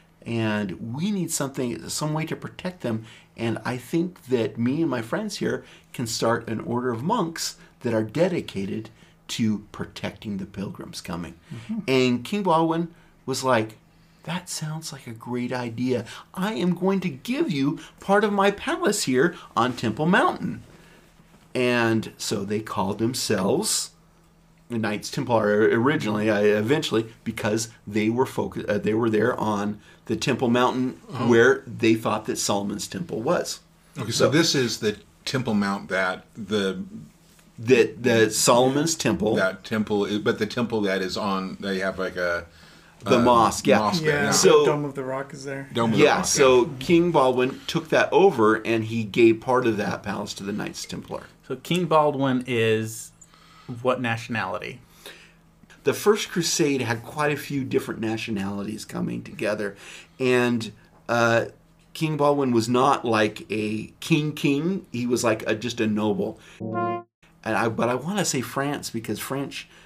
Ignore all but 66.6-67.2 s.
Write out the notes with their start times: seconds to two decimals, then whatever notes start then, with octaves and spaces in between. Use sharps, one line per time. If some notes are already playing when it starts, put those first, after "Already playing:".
Already playing: A2 F#3 A#3
66.74 F4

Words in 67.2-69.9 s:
and I, but i want to say france because french